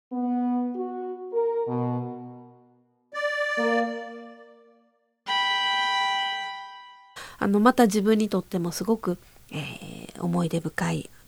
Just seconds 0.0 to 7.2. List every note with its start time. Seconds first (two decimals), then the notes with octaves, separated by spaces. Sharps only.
0.12 B3
0.75 F#4
1.32 A#4
1.67 B2
3.14 D5
3.58 A#3
5.27 G5 B5